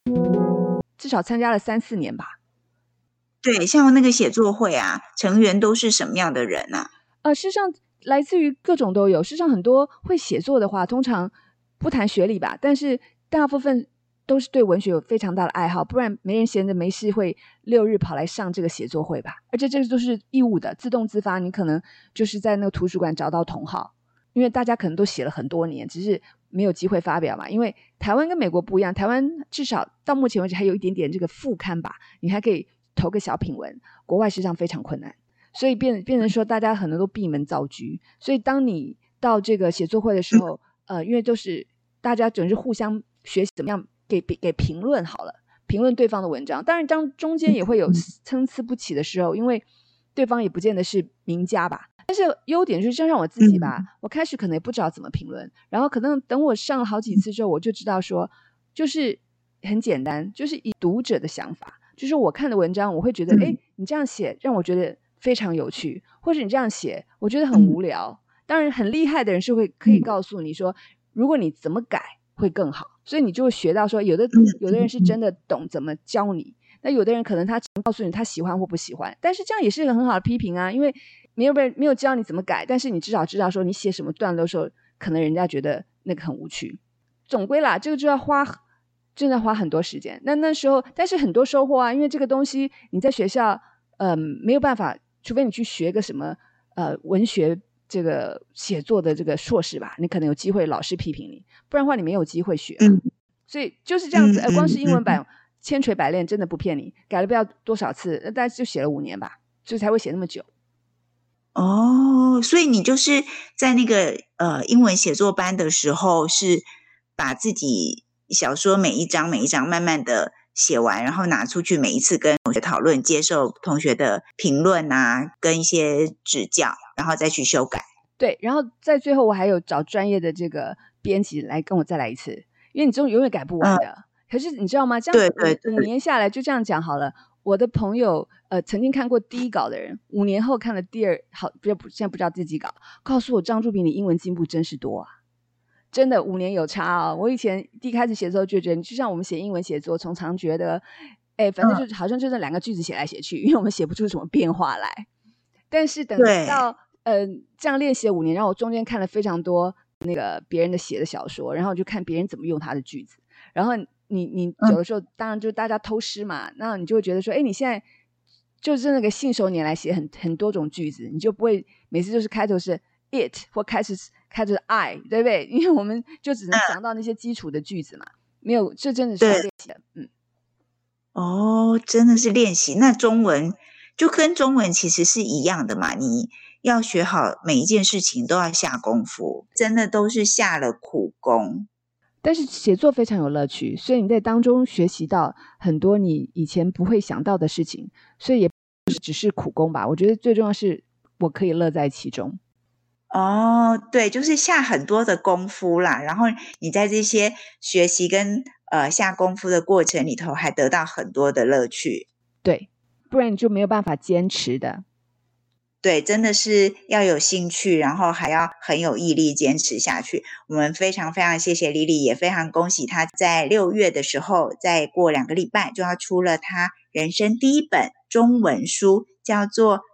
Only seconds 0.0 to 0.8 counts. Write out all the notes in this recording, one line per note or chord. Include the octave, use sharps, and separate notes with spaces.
B3
F3
F#3
G#4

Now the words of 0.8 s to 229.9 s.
至少参加了三四年吧。对，像那个写作会啊，成员都是什么样的人呢？呃，事实上，来自于各种都有。事实上，很多会写作的话，通常不谈学历吧，但是大部分都是对文学有非常大的爱好，不然没人闲着没事会六日跑来上这个写作会吧。而且这个都是义务的，自动自发，你可能就是在那个图书馆找到同好，因为大家可能都写了很多年，只是没有机会发表嘛。因为台湾跟美国不一样，台湾至少到目前为止还有一点点这个副刊吧，你还可以投个小品文。国外实际上非常困难。所以变变成说，大家很多都闭门造车。所以当你到这个写作会的时候，呃，因为都是大家总是互相学习怎么样给给给评论好了，评论对方的文章。当然，当中间也会有参差不齐的时候，因为对方也不见得是名家吧。但是优点就是，就像我自己吧，我开始可能也不知道怎么评论，然后可能等我上了好几次之后，我就知道说，就是很简单，就是以读者的想法，就是我看的文章，我会觉得，哎，你这样写让我觉得。非常有趣，或者你这样写，我觉得很无聊。当然，很厉害的人是会可以告诉你说，如果你怎么改会更好。所以你就会学到说，有的有的人是真的懂怎么教你，那有的人可能他告诉你他喜欢或不喜欢。但是这样也是一个很好的批评啊，因为没有被没有教你怎么改，但是你至少知道说你写什么段落的时候，可能人家觉得那个很无趣。总归啦，这个就要花真的花很多时间。那那时候，但是很多收获啊，因为这个东西你在学校嗯没有办法。除非你去学个什么呃文学这个写作的这个硕士吧，你可能有机会老师批评你，不然的话你没有机会学。所以就是这样子，呃，光是英文版千锤百炼，真的不骗你，改了不知道多少次，那大概就写了五年吧，所以才会写那么久。哦，所以你就是在那个呃英文写作班的时候，是把自己小说每一章每一章慢慢的。写完，然后拿出去，每一次跟同学讨论，接受同学的评论啊，跟一些指教，然后再去修改。对，然后在最后，我还有找专业的这个编辑来跟我再来一次，因为你这种永远改不完的。可是你知道吗？这样五年下来，就这样讲好了。我的朋友，呃，曾经看过第一稿的人，五年后看了第二，好，不，现在不知道第几稿，告诉我张柱平，你英文进步真是多啊。真的五年有差啊！我以前一开始写的时候就觉得，就像我们写英文写作，从常觉得，哎，反正就好像就这两个句子写来写去，因为我们写不出什么变化来。但是等到呃这样练习了五年，然后我中间看了非常多那个别人的写的小说，然后就看别人怎么用他的句子。然后你你有的时候当然就大家偷师嘛，那你就会觉得说，哎，你现在 就是那个信手拈来写很很多种句子，你就不会每次就是开头是 it 或开始。开着 I，对不对？因为我们就只能想到那些基础的句子嘛，没有，这真的是练习的。嗯，哦，真的是练习。那中文就跟中文其实是一样的嘛，你要学好每一件事情都要下功夫，真的都是下了苦功。但是写作非常有乐趣，所以你在当中学习到很多你以前不会想到的事情，所以也不是只是苦功吧。我觉得最重要是我可以乐在其中。哦，对，就是下很多的功夫啦，然后你在这些学习跟呃下功夫的过程里头，还得到很多的乐趣。对，不然你就没有办法坚持的。对，真的是要有兴趣，然后还要很有毅力坚持下去。我们非常非常谢谢丽丽，也非常恭喜她在六月的时候，再过两个礼拜就要出了她人生第一本中文书，叫做